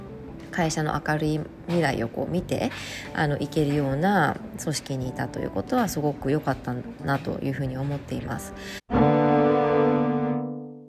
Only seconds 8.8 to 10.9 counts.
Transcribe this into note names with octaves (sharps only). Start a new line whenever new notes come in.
D3 A#3 B3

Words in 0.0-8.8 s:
会社の明るい未来をこう見てあのいけるような組織にいたということはすごく良かったなというふうに思っています。